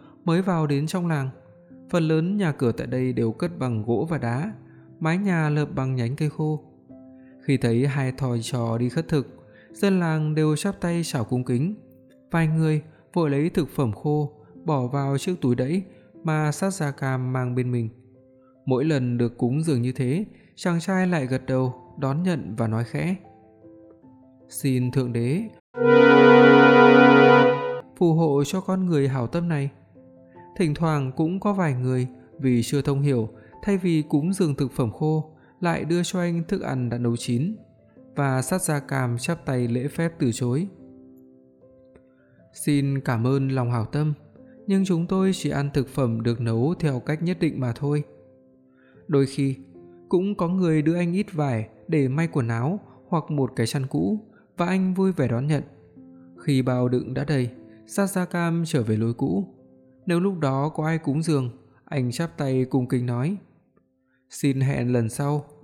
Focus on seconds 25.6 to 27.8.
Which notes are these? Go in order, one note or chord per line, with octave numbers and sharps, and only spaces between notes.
C#3 B3 A#4 B4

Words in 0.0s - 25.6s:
mới vào đến trong làng. Phần lớn nhà cửa tại đây đều cất bằng gỗ và đá, mái nhà lợp bằng nhánh cây khô. Khi thấy hai thòi trò đi khất thực, dân làng đều chắp tay chào cung kính. Vài người vội lấy thực phẩm khô bỏ vào chiếc túi đẫy mà sát gia cam mang bên mình. Mỗi lần được cúng dường như thế, chàng trai lại gật đầu, đón nhận và nói khẽ: "Xin thượng đế